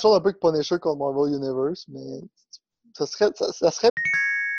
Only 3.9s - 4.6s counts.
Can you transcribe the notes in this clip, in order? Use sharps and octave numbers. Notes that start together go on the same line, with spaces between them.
A#6
C#7
G#6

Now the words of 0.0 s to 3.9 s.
chose un peu que Punisher contre Marvel Universe, mais ça serait, ça, serait